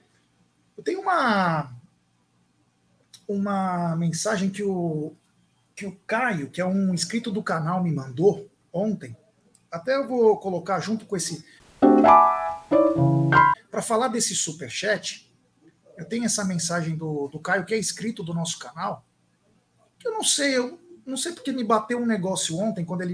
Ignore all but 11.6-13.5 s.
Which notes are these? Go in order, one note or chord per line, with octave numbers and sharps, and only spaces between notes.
A3 C4 D4 F#4 G4
E5 F#5 G#5 A5 B5 D6
D#4 E4 C#5 D5
C#3 E3
B5 C6 F6 G6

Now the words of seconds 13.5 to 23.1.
para falar desse super chat. Eu tenho essa mensagem do, do Caio que é inscrito do nosso canal. Que eu não sei, eu não sei porque me bateu um negócio ontem quando ele